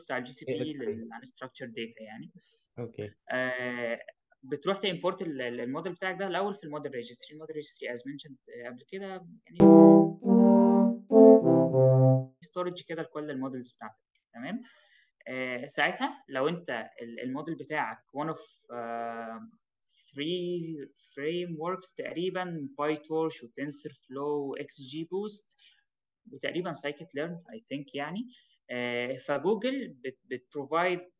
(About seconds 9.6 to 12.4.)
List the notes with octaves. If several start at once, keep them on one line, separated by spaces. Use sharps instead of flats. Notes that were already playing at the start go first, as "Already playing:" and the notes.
Already playing: E3 G3
G3 A#3
A3 C4
C3 E3
C3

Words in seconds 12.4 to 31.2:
storage كده لكل ال models بتاعتك تمام؟ آه، ساعتها لو انت ال- الموديل بتاعك one of uh, three frameworks تقريبا PyTorch و TensorFlow XGBoost وتقريبا scikit-learn I think يعني. آه، ف Google بت provide